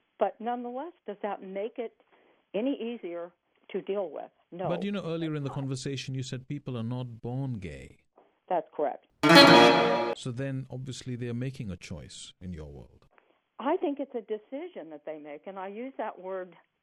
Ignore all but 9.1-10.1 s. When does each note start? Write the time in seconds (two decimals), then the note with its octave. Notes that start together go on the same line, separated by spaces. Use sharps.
9.23 D3
9.29 E3
9.35 C#4
9.41 C3
9.47 A#2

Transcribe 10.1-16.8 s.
So then, obviously, they are making a choice in your world. I think it's a decision that they make, and I use that word